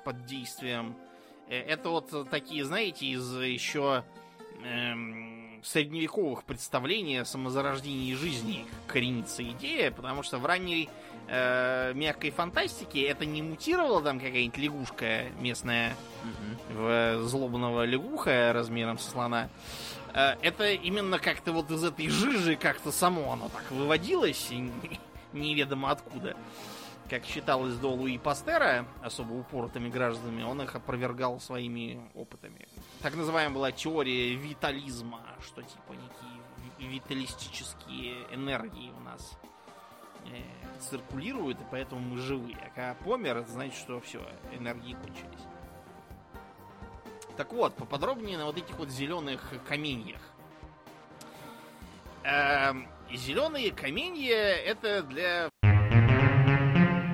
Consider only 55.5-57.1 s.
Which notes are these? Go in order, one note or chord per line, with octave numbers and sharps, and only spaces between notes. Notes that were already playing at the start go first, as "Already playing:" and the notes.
G#2
A#2
C3
C#3
C#3
F3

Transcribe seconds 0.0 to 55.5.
под действием. Э, это вот такие, знаете, из еще эм, средневековых представлений о самозарождении жизни коренится идея, потому что в ранней э, мягкой фантастике это не мутировала там какая-нибудь лягушка местная угу. в злобного лягуха размером со слона. Э, это именно как-то вот из этой жижи как-то само оно так выводилось, неведомо откуда. Как считалось до Луи Пастера, особо упоротыми гражданами, он их опровергал своими опытами. Так называемая была теория витализма, что типа некие виталистические энергии у нас э, циркулируют, и поэтому мы живые. А когда помер, это значит, что все, энергии кончились. Так вот, поподробнее на вот этих вот зеленых каменьях. Эм, зеленые каменья это для